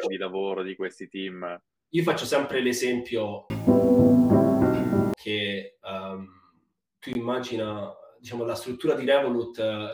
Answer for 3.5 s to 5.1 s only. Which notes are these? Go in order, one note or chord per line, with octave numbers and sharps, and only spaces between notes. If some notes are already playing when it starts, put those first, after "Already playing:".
Already playing: A1
A2 G3 B3 C4 E4
A1
A2 G3 C4 E4
B1
A2 G3